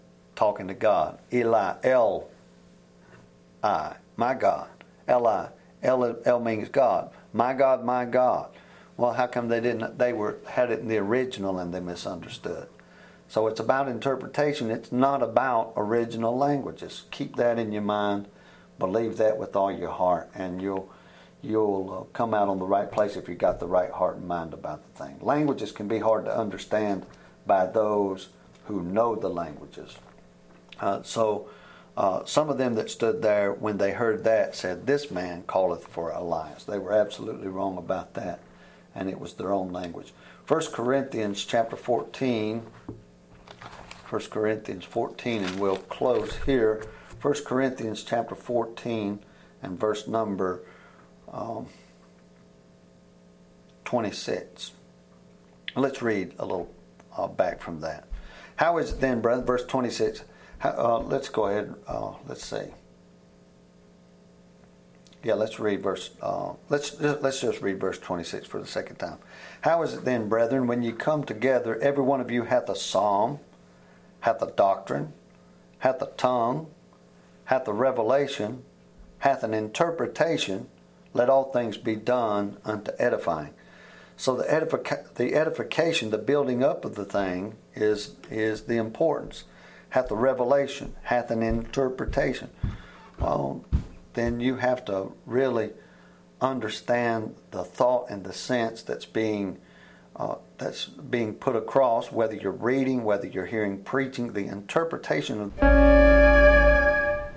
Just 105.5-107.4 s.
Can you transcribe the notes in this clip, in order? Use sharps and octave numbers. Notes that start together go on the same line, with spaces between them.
G#1 C#4 D5 G#5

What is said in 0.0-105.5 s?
talking to God. Eli, El, I, my God. Eli, El, El means God. My God, my God. Well, how come they didn't? They were had it in the original and they misunderstood. So it's about interpretation. It's not about original languages. Keep that in your mind. Believe that with all your heart, and you'll you'll uh, come out on the right place if you got the right heart and mind about the thing. Languages can be hard to understand by those who know the languages. Uh, so uh, some of them that stood there when they heard that said, "This man calleth for Elias." They were absolutely wrong about that, and it was their own language. First Corinthians chapter fourteen 1 Corinthians 14, and we'll close here. 1 Corinthians chapter 14 and verse number um, 26. Let's read a little uh, back from that. How is it then, brother? Verse 26. How, uh, let's go ahead. Uh, let's see. Yeah, let's read verse. Uh, let's let's just read verse 26 for the second time. How is it then, brethren, when you come together, every one of you hath a psalm, hath a doctrine, hath a tongue, hath a revelation, hath an interpretation, let all things be done unto edifying. So the, edific- the edification, the building up of the thing is, is the importance. Hath a revelation, hath an interpretation. Well, then you have to really understand the thought and the sense that's being uh, that's being put across, whether you're reading, whether you're hearing preaching, the interpretation of